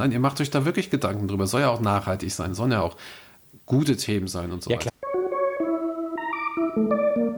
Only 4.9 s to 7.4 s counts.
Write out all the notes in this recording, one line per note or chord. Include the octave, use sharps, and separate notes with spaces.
C#5
F#4
C#5
E4
A#5
D6
E4
A3
D5
A#3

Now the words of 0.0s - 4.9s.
Nein, ihr macht euch da wirklich Gedanken drüber. Soll ja auch nachhaltig sein, sollen ja auch gute Themen sein und so Ja weiter.